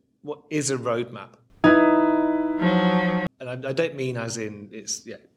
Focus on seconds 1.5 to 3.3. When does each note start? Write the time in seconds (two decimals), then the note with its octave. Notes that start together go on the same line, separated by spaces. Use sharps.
1.64 D#4 E4 B4 G#6
2.59 F3 F#3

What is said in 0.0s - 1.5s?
what is a roadmap?